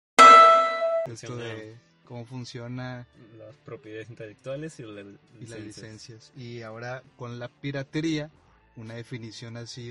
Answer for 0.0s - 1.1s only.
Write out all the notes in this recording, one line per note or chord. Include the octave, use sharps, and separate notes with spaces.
E5